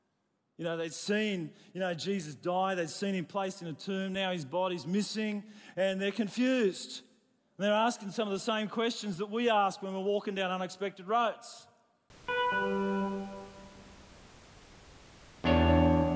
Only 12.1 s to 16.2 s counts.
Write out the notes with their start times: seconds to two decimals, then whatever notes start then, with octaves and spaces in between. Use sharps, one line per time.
12.28 B4
12.52 G3
15.44 E2 D4 C#5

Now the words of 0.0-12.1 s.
You know, they'd seen, you know, Jesus die, they'd seen him placed in a tomb, now his body's missing, and they're confused. And they're asking some of the same questions that we ask when we're walking down unexpected roads.